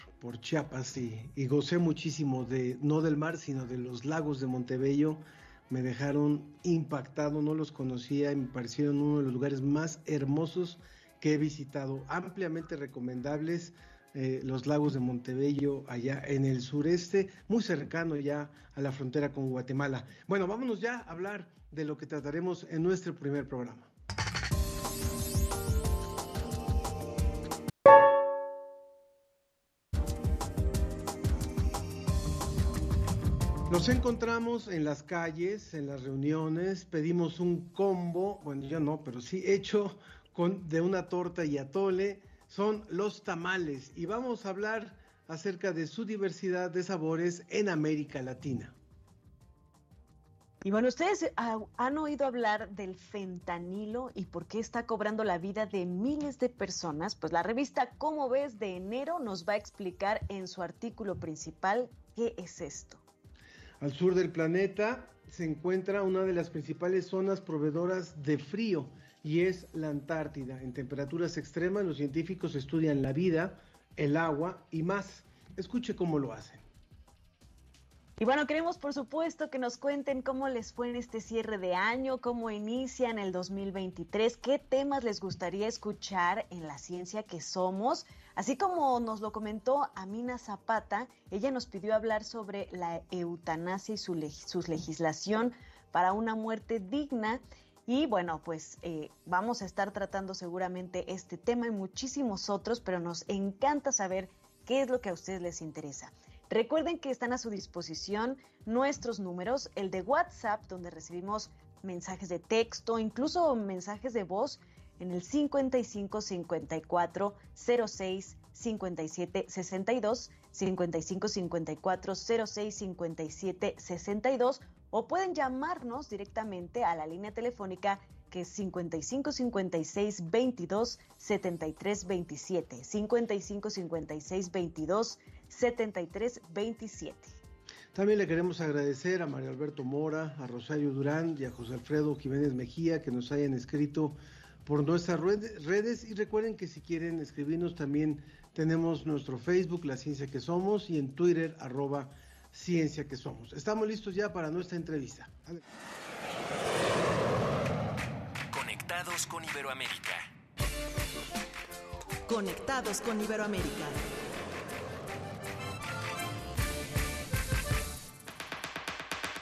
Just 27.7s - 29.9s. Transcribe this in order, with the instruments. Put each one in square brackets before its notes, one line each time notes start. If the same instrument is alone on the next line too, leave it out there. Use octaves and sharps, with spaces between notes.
[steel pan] C#5 A5